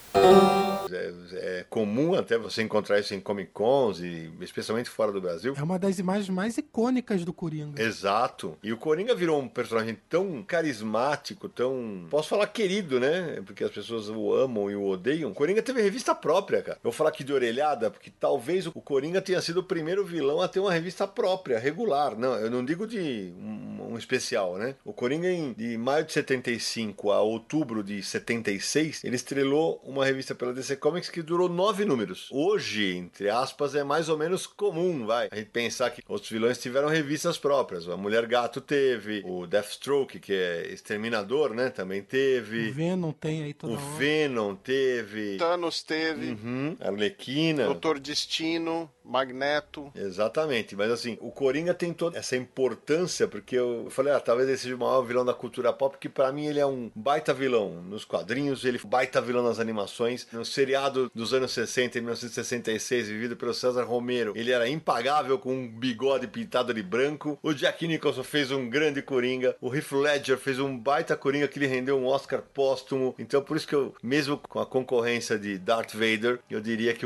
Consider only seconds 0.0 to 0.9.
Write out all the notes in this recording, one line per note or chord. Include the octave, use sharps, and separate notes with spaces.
G2
F#3
G3